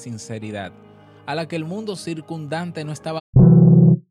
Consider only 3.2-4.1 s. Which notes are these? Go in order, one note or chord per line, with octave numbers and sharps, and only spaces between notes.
C3 E3 F#3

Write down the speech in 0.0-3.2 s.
sinceridad, a la que el mundo circundante no estaba